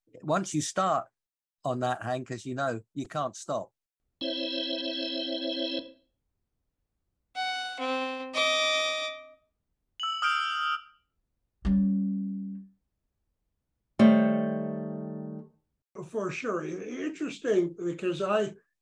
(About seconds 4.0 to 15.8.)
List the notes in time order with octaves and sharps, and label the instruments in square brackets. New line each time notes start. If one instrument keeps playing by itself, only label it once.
[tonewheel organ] C4 E4 C5 C#5 E5
[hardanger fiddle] F#5
C4
D#5 D6
[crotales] E6 F#7
D#6 F6 G6 D7
[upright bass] G3 C#4
[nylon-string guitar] D#3 G3 A3 C5 C#5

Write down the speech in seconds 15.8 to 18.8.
For sure. Interesting because I